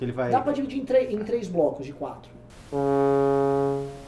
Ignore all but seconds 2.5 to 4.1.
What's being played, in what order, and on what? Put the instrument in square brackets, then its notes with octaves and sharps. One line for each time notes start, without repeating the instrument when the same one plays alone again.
[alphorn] C#3